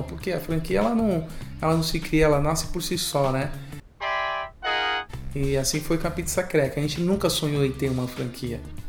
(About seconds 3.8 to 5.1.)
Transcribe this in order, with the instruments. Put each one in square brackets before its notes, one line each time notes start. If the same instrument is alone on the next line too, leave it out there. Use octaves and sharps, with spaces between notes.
[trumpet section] G4 D5 E5 G#5 B5 C6
D#4 F4 G#4 A#4 D#5 F#5